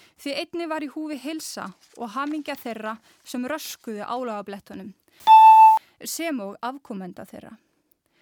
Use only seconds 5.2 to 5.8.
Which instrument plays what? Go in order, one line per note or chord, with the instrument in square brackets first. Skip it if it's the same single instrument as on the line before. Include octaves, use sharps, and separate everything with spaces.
[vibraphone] A5